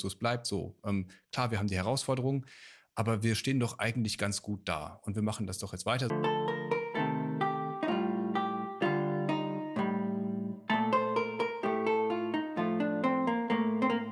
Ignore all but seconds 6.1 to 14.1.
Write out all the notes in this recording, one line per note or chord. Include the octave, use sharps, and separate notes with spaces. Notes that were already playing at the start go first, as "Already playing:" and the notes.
Already playing: D3 F3 A3
A4
A#4
A#4
C3 D#3 A3 A4
G4
D#4
A2 G3 F4
G4
D3 G3 F4
D#4
A2 G3
A#2 A3 A4
C5
A#4
A#4
A2 A3 G4
A4
F4
D#4
A2 F3 A3 F4
D4
C4
A#3
A2 A3 A#3
C4
A#3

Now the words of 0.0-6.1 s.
So, es bleibt so. Ähm, klar, wir haben die Herausforderungen, aber wir stehen doch eigentlich ganz gut da und wir machen das doch jetzt weiter